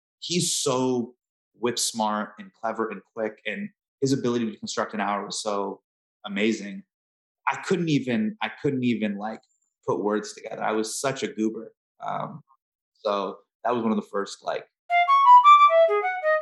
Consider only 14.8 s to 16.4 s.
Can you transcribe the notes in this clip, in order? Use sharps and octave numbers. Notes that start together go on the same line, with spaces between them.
F5
C#6
B5
D6
D6
E5
G#4
F#5
D#5